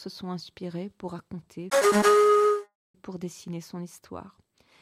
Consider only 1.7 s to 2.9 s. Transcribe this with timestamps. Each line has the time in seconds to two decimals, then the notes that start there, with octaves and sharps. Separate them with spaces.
1.72 C#5
1.83 G#4
1.93 G#3
2.03 G#4